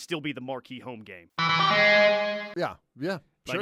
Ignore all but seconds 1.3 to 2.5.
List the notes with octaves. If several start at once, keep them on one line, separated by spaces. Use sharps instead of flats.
E3
E3
G4
G#3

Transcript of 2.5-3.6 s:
Yeah, yeah, Like sure.